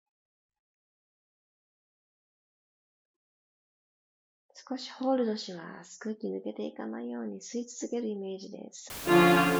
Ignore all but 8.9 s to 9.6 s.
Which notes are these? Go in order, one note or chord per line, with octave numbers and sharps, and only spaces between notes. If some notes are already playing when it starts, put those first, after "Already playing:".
D3 F3 C#4 F4